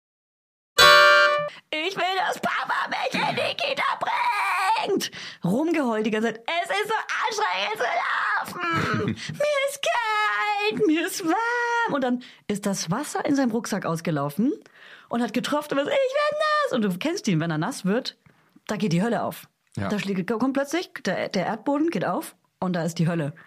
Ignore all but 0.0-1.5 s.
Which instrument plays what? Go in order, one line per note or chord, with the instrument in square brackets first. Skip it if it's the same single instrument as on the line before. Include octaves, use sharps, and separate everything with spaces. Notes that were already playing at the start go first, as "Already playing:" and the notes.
[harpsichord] F#4 B4 [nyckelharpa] D5 [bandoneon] F6 G6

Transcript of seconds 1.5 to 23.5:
ich will, dass Papa mich in die Kita bringt. Rumgeheult die ganze Zeit. Es ist so anstrengend zu laufen. mir ist kalt, mir ist warm. Und dann ist das Wasser in seinem Rucksack ausgelaufen und hat getropft und was, ich werde nass. Und du kennst ihn, wenn er nass wird, da geht die Hölle auf. Ja. Da schlägt, kommt plötzlich, der, der Erdboden geht auf und da ist die Hölle.